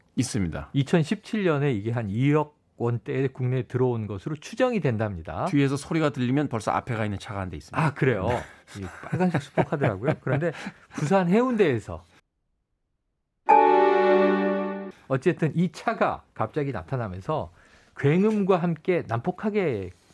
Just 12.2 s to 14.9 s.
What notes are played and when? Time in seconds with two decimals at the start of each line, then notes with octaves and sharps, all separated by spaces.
13.49 G3 D4 F#4 A4 G#5 A5